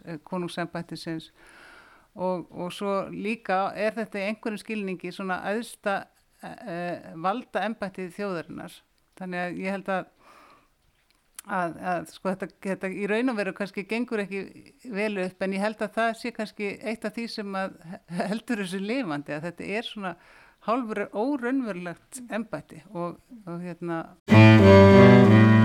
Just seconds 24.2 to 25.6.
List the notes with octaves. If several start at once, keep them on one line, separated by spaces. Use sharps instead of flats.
A2 A3
G2 G3
B2
A2